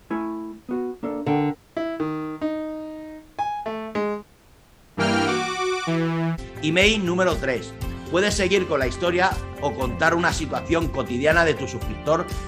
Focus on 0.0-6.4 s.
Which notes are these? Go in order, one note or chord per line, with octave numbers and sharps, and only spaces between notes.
A3 E4 G#5
B3 F#4
A#3 D4 A4
D3 A#4 F#5 G5
E4
D#3
D#4
G#5
A3
G#3
G2 E3 A#3 G5 F6
F#4 D6
E3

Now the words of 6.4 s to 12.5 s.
Email número 3. Puedes seguir con la historia o contar una situación cotidiana de tu suscriptor